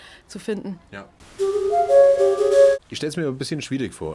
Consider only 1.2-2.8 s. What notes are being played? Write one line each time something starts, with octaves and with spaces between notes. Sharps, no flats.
G4
G#4
F5
C#5
G4
G#4
C#5